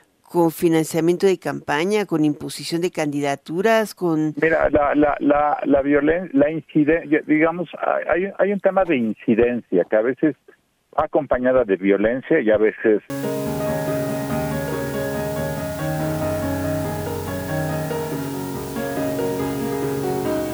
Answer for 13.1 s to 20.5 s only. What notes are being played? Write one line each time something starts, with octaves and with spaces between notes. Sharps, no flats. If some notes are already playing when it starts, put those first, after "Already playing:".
Already playing: C#3 C#5
G#3 A#4
D#2
D#5
D#2 C#5
C#3 D#5
G#3 D#5
D#2 D#5
D#2 C#5
A#4
C#3 C#5
G#3 C#5
D#2 D#5
D#2 C#5
F#2 D#5
D#3 C#5
F#1 D#4
F#1 D#5
F#2 C#5
D#3 D#5
F#1 G#4
F#1 A#4
F#2 C#5
D#3 C#5
F#1 D#5
F#1 A#4
C#3
F#3
C#2
A#3 C#5
C#3 D#5
F#3 A#4
C#2 G#4
A#3
G#4
C#3
F#3 F#4
C#2 D#4